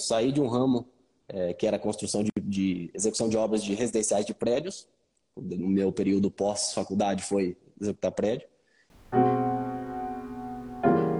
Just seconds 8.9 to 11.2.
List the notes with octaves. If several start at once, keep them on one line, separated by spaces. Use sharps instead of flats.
B2 G#3 C4 F#4
C#3 E3 G3 A#3 F4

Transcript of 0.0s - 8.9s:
saí de um ramo é, que era construção de, de, execução de obras de residenciais de prédios. No meu período pós-faculdade foi executar prédio.